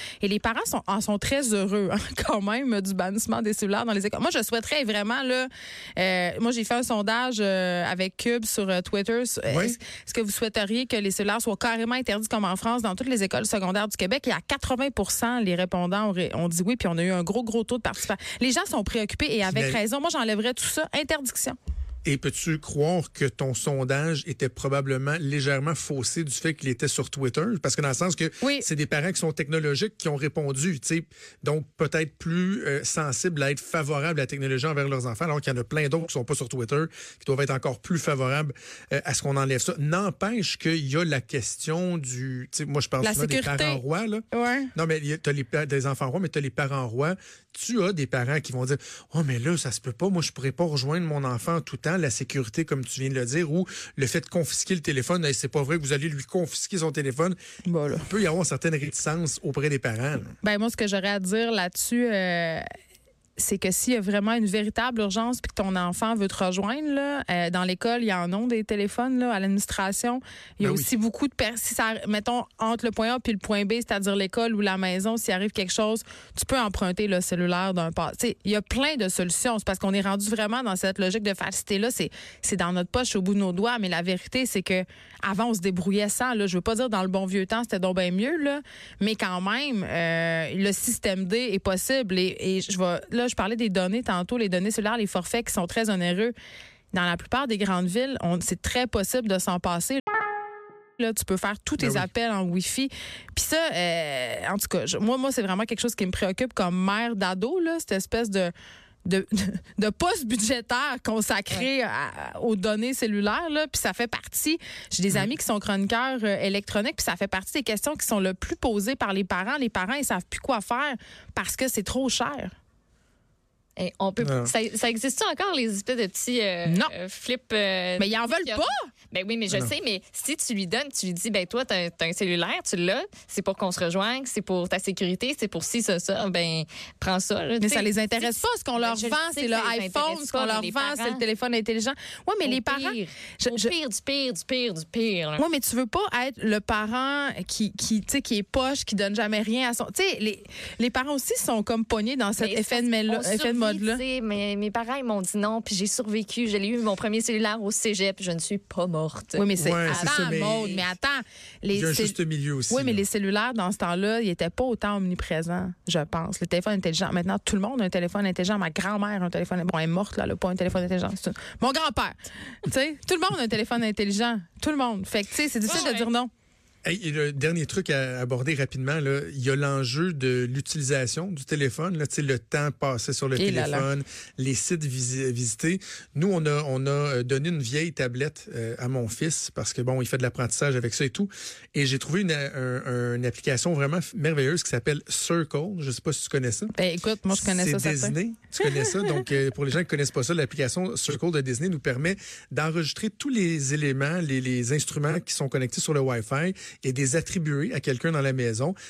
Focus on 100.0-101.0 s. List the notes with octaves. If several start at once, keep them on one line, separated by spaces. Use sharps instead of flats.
G#4
A4
G#4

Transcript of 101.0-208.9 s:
Là, tu peux faire tous tes Ben oui. appels en Wi-Fi. Puis ça, euh, en tout cas, je- moi, moi, c'est vraiment quelque chose qui me préoccupe comme mère d'ado, là, cette espèce de de, de poste budgétaire consacré à- aux données cellulaires là puis ça fait partie j'ai des amis qui sont chroniqueurs euh, électroniques puis ça fait partie des questions qui sont le plus posées par les parents les parents ils savent plus quoi faire parce que c'est trop cher Et on peut, ça, ça existe encore les espèces de petits euh, Non. euh, flip. euh, mais ils en veulent qui- pas Ben oui, mais je Non. sais, mais si tu lui donnes, tu lui dis, ben toi, t'as as un cellulaire, tu l'as, c'est pour qu'on se rejoigne, c'est pour ta sécurité, c'est pour ci, ça, ça, ben prends ça. là, mais ça les intéresse pas ce qu'on leur vend c'est le iPhone ce qu'on leur vend c'est le téléphone intelligent ouais mais Au les parents pire, je- au je- pire, du pire, du pire, du pire. Oui, mais tu veux pas être le parent qui, qui, tu sais, qui est poche, qui donne jamais rien à son. Tu sais, les, les parents aussi sont comme pognés dans cet Mais effet de, mode-là. Mais mes parents, ils m'ont dit non, puis j'ai survécu. J'ai eu mon premier cellulaire au cégep, je ne suis pas morte. Oui, mais c'est. Ouais, attends, ça, mais- Maude, mais attends. Les Il y a un cell- juste milieu aussi. Oui, mais là. les cellulaires, dans ce temps-là, ils n'étaient pas autant omniprésents, je pense. Le téléphone intelligent. Maintenant, tout le monde a un téléphone intelligent. Ma grand-mère a un téléphone. Bon, elle est morte, là, elle n'a pas un téléphone intelligent. Une- Mon grand-père. tu sais, tout le monde a un téléphone intelligent. Tout le monde. Fait que, tu sais, c'est difficile Ouais, de dire non. Hey, et le dernier truc à aborder rapidement, là, il y a l'enjeu de l'utilisation du téléphone, là, le temps passé sur le Et là. téléphone, les sites visi- visités. Nous, on a, on a euh, donné une vieille tablette euh, à mon fils parce que bon, il fait de l'apprentissage avec ça et tout. Et j'ai trouvé une, un- une application vraiment merveilleuse qui s'appelle Circle. Je sais pas si tu connais ça. Ben, écoute, moi, je connais ça, C'est. Disney. Tu connais ça? Donc, euh, pour les gens qui connaissent pas ça, l'application Circle de Disney nous permet d'enregistrer tous les éléments, les, les instruments qui sont connectés sur le Wi-Fi et de les attribuer à quelqu'un dans la maison